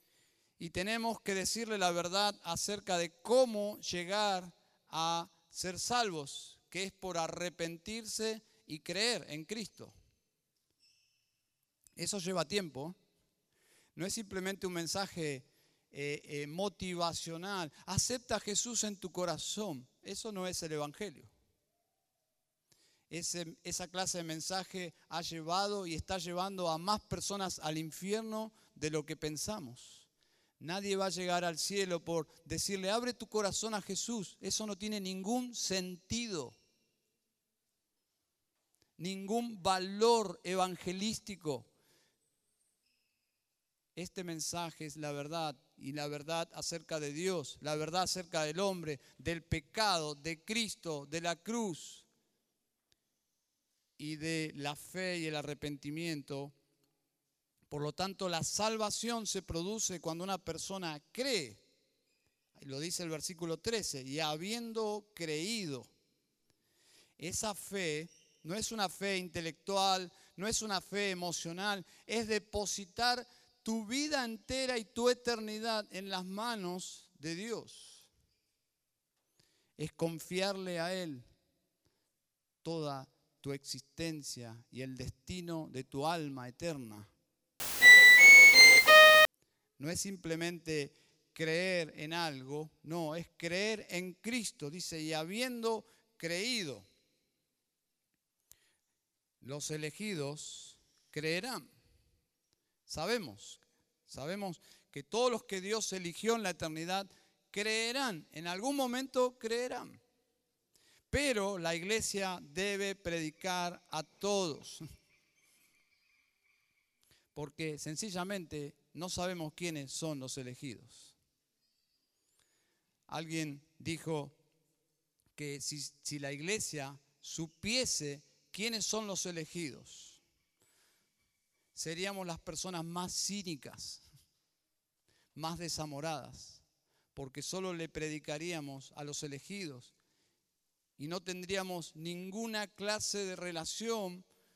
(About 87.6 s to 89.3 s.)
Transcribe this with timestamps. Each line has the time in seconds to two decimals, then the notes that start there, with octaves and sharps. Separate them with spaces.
87.82 B6
88.19 C#7
88.56 C7
88.89 D#5